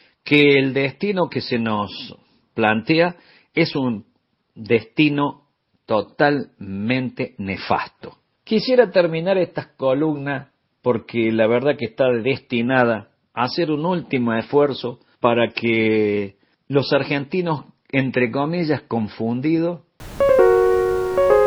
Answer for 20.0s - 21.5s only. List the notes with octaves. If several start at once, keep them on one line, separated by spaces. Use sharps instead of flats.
C#5
C5
F#4 A#4
C#5
G#4 C5